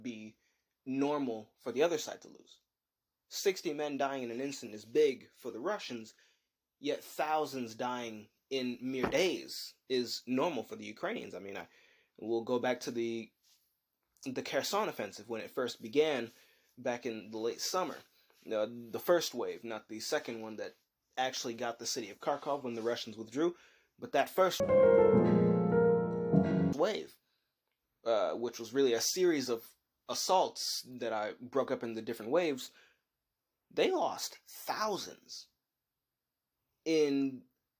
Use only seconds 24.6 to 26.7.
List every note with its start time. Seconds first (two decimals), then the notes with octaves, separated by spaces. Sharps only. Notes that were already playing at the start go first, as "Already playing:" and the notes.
Already playing: G2 D#3 G#3 C#5
24.69 C5
24.83 A#4
24.98 A4
25.13 A#2 F3 G#3 B3
25.72 A#4
26.32 F#2 C#3 E3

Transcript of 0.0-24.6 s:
be normal for the other side to lose. 60 men dying in an instant is big for the Russians, yet thousands dying in mere days is normal for the Ukrainians. I mean, I we'll go back to the the Kherson offensive when it first began back in the late summer. The first wave, not the second one that actually got the city of Kharkov when the Russians withdrew, but that first